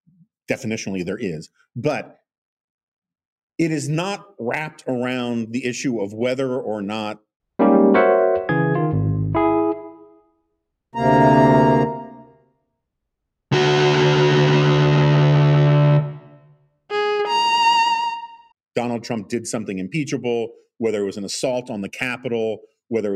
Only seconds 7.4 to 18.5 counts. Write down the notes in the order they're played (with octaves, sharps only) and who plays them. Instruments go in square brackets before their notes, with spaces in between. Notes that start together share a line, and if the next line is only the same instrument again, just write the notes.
[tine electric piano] G3 G#3 A#3 C#4 D#4 G4
F#4 A#4 C5 C#5 E5 F#5
C#3 E3 G#4 G#6
D#3 F4
G#1
E4 G#4
[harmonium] D2 C3 A#3 A#5
[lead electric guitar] D3 F#4
[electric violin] G#4
A#5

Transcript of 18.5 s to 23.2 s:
Donald Trump did something impeachable, whether it was an assault on the Capitol, whether it